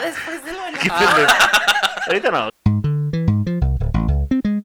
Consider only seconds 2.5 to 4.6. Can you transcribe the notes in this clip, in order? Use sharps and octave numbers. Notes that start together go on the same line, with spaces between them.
G#2
D3
E3
G#2
F3
C2
D1
A1
C#2
C4
G#3